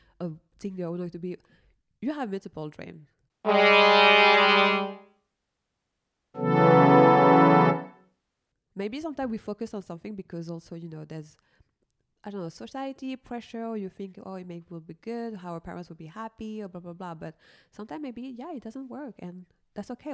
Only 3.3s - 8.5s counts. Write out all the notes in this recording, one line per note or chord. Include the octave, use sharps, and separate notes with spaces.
G3 G#3
C#3 E3 F#3 B3 A4